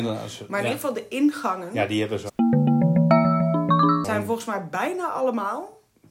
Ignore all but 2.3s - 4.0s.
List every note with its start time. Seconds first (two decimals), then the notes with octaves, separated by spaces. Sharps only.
2.39 A#3
2.53 D3
2.67 A#3
2.82 E3
2.96 E3
3.11 A#3 E5 E6
3.25 E3
3.40 E3
3.54 D4
3.69 E3 C#6
3.79 D4 D6
3.89 E6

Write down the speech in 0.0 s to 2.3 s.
inderdaad. Zo- Maar in ja. ieder geval de ingangen ja, die hebben zo'n...